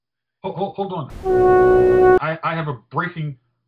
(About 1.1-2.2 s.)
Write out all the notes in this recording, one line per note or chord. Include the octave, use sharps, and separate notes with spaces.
B1 A#2 F#4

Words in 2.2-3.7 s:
I, I have a breaking.